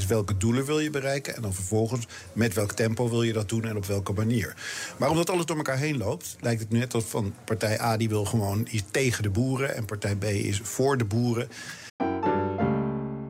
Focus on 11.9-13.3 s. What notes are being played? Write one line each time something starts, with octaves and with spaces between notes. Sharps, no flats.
F#2 E4 G5
G2 F#3 A4 A5
C#2 G3 A3 F5